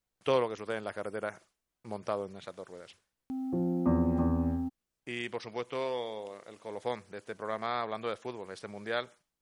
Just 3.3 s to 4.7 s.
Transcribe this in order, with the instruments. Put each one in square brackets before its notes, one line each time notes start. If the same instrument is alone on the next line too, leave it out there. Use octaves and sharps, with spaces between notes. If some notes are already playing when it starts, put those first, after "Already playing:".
Already playing: [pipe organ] C4
[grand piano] F3
E2
[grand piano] E2 [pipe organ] C4